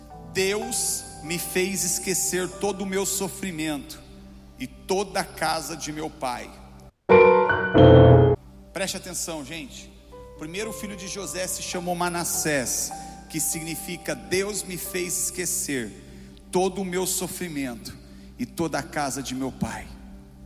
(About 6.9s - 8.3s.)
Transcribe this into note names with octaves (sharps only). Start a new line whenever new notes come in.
F#3 A#4 B4 A5 C6 D7
F#6
F1 B1 E3 C4 A4 G7
G#4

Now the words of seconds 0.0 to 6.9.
Deus me fez esquecer todo o meu sofrimento e toda a casa de meu pai.